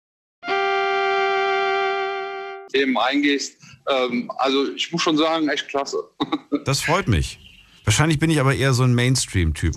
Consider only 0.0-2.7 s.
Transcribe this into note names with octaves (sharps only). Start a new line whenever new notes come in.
G4 F5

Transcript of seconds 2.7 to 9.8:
Themen eingehst. Ähm, also ich muss schon sagen, echt klasse. Das freut mich. Wahrscheinlich bin ich aber eher so ein Mainstream-Typ,